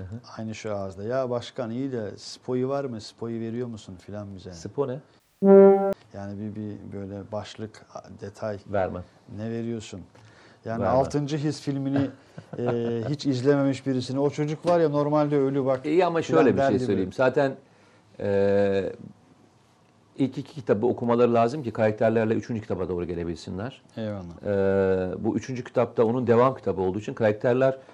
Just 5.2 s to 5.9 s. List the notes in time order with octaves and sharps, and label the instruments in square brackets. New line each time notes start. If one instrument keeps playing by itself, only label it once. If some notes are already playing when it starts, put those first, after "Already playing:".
[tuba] G3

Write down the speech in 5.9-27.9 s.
Yani bir, bir böyle başlık, detay Vermem. ne veriyorsun? Yani Vermem. Altıncı His filmini e, hiç izlememiş birisine. O çocuk var ya normalde ölü bak. İyi ama şöyle bir şey söyleyeyim. Zaten e, ilk iki kitabı okumaları lazım ki karakterlerle üçüncü kitaba doğru gelebilsinler. Eyvallah. Ee, bu üçüncü kitapta onun devam kitabı olduğu için karakterler